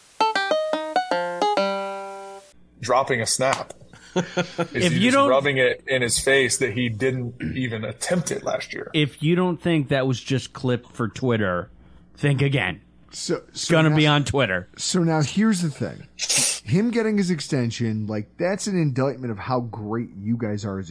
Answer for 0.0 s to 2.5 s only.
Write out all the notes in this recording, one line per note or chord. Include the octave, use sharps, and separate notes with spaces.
A4
G4
D#5
D#4
F#5
F3
G#4
G3